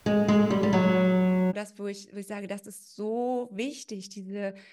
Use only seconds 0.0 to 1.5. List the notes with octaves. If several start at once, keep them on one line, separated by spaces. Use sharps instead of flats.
G#3
G#3
G3
G3
F#3